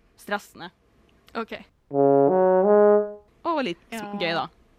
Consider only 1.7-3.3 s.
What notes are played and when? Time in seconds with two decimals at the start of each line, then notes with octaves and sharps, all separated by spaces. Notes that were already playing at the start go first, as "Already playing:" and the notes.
1.93 C#3
2.29 F#3
2.65 G#3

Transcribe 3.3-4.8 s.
Og litt Ja. gøy, da.